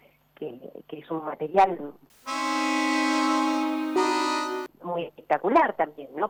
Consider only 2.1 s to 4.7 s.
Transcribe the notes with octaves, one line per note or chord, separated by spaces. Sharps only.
C4 C#4 D#4 C5 E5
D4 F#4 D#5 A#5 B5